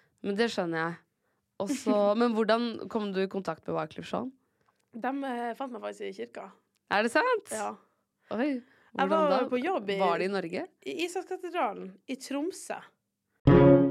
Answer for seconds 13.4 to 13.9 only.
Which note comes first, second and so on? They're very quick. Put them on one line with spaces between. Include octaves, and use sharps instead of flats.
C#3 F3 C#4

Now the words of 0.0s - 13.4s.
Men det skjønner jeg. Også, men hvordan kom du i kontakt med Wyclef Jean? De eh, fant meg faktisk i kirka. Er det sant? Ja. Oi. Jeg Hvordan var da? på jobb i Var det i Norge? I Isakskatedralen i Tromsø.